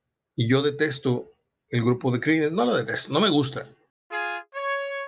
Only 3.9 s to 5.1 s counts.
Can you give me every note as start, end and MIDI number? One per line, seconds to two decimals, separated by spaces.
4.11 4.38 65
4.11 4.38 68
4.55 5.03 73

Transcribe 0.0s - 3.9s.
y yo detesto el grupo de Creedence. No lo detesto, no me gusta.